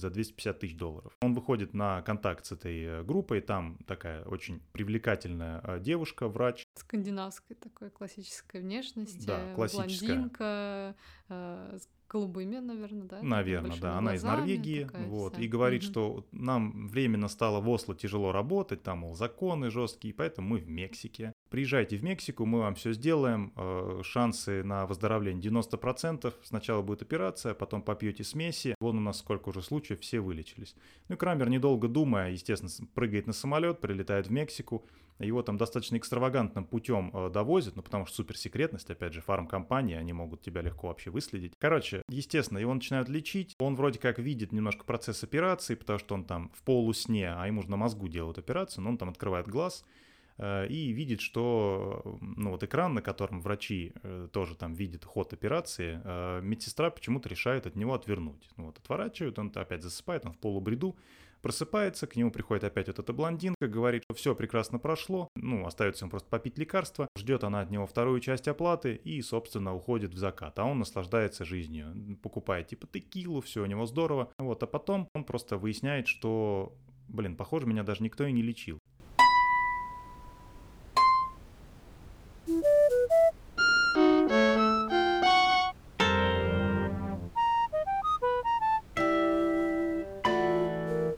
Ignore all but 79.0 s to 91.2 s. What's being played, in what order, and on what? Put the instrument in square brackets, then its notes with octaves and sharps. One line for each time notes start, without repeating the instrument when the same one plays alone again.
[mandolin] B5
C6
[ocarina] E4
D5
B4
E5
[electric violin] F6
D#4 F#4
A3 C#5
E6
F4 G5
F#5 C#6
[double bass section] G1 F2 F3 [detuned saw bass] G3 [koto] A4 [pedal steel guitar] A#4 C5
[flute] A#5
D#5
G5
D#6
B4
A#5
A5
[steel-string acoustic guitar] G3 G4 [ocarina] E4 [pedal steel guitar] E5
[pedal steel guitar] E3 D5 B5 [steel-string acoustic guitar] A3 F#4 A4 [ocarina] F4
[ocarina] A#4